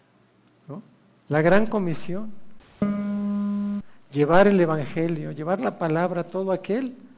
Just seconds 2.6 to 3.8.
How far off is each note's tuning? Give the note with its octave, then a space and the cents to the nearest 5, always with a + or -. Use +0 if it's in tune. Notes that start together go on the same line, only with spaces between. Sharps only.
G#3 -35